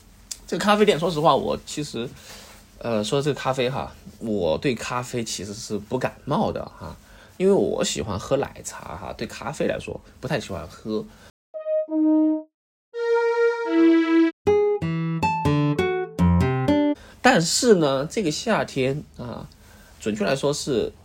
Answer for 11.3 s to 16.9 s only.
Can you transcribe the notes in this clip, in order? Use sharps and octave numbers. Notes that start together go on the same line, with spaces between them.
D#5
D#4
A#4
E4
G#4
E3
A5
D3
F#4
F2
C3
D4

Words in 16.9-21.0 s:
但是呢，这个夏天啊。准确来说是